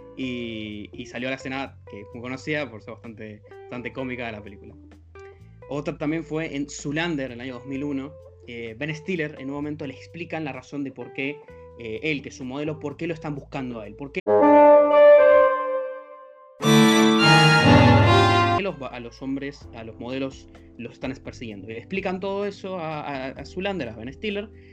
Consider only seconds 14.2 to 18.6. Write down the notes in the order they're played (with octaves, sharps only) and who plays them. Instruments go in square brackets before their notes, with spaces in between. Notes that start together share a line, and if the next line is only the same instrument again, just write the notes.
[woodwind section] G#2
D4
D5
C5
[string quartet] D3 A3 E4 D6
D#3 G#5 A#5 F6
E2 G#2 B2 C#4 D4
F4 G4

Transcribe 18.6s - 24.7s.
a los hombres, a los modelos los están persiguiendo. Y le explican todo eso a, a, a Zoolander, a Ben Stiller,